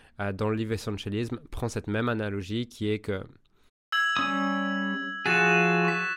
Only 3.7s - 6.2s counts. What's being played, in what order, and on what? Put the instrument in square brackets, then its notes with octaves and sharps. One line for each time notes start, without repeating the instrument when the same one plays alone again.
[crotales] E6 G#6 F#7
[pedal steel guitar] G3 C#4 D#6
[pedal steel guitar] F3 F#4 G#4 [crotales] F#6 A6 E7
[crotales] C#6 B6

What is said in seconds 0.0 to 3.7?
euh, dans le livre Essentialisme, prend cette même analogie qui est que,